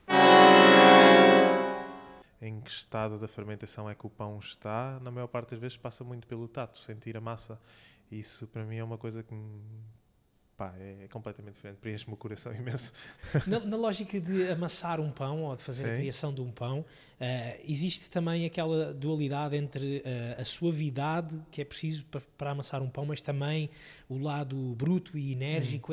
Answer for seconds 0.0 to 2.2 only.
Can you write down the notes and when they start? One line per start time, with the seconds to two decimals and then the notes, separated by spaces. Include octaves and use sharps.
0.11 C#3 F#3 G3 C4 E4 F#4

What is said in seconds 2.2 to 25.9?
em que estado da fermentação é que o pão está, na maior parte das vezes passa muito pelo tato, sentir a massa. Isso para mim é uma coisa que pá, é completamente diferente, preenche-me o coração imenso. Na, na lógica de amassar um pão ou de fazer a Sim. criação de um pão, eh, existe também aquela dualidade entre eh, a suavidade que é preciso para, para amassar um pão, mas também o lado bruto e enérgico.